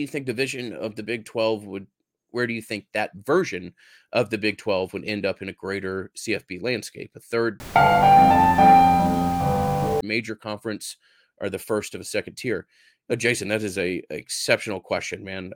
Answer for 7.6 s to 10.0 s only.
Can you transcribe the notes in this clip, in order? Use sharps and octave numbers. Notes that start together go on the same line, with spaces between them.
G1 F5
G5
F2
A5
F2 G5
F2
G1
D3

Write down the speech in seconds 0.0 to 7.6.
you think the vision of the Big 12 would, where do you think that version of the Big 12 would end up in a greater CFB landscape? A third